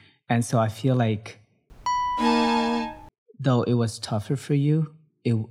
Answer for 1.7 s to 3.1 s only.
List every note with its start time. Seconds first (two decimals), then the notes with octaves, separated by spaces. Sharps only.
1.86 B5
2.19 A#3 D#4 G#5 A5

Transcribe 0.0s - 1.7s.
And so I feel like